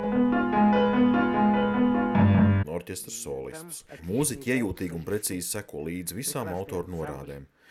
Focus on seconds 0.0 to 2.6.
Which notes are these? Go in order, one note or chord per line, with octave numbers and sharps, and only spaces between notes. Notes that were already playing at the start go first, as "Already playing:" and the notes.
Already playing: G#3 B4
B3
F4
G#3
B4
B3
F4
G#3
B4
B3
F4
G2
G2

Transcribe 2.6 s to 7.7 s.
un orķestra solistus. Mūziķi iejūtīgi un precīzi seko līdzi visām autoru norādēm.